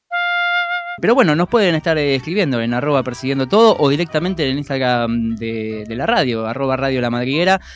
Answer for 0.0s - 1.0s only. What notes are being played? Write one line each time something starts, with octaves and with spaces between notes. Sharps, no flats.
F5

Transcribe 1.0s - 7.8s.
Pero bueno, nos pueden estar eh, escribiendo en arroba persiguiendo todo o directamente en el Instagram de, la radio, arroba radio la madriguera.